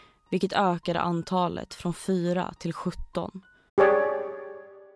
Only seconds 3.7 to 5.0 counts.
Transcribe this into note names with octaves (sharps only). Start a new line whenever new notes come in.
G4 G#4 C#5 D5